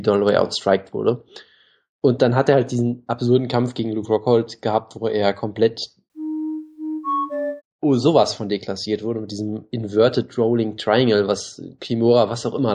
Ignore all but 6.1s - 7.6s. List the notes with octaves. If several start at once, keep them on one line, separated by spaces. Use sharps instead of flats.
D#4
D#4
D4 C#6
C#4 D5